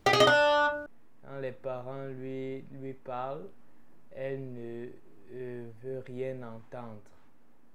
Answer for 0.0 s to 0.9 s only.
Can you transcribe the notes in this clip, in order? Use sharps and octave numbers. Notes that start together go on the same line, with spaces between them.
G4
G#4
D#5
D4